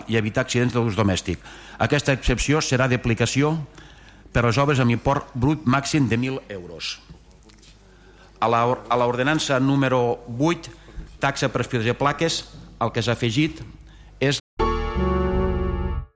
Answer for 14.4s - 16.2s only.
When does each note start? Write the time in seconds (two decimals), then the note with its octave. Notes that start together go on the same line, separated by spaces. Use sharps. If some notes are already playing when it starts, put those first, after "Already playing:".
14.59 D#1 A#2 A4 C#6
14.95 C#2 F#3
15.32 E1 C2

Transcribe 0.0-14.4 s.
i evitar accidents d'ús domèstic. Aquesta excepció serà d'aplicació per les obres amb import brut màxim de 1.000 euros. A l'ordenança número 8, taxa per fils de plaques, el que s'ha afegit és